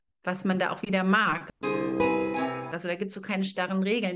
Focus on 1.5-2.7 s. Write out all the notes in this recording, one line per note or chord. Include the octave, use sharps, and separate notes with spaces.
C2 D3 G#4 C5
C4 B4 G#5 A#5
C3 C#5 G#5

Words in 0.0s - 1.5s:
was man da auch wieder mag.